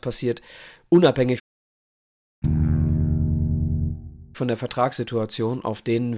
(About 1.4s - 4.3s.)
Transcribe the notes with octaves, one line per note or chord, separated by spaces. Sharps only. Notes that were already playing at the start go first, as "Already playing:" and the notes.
F1 D#2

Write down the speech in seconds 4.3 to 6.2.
von der Vertragssituation, auf denen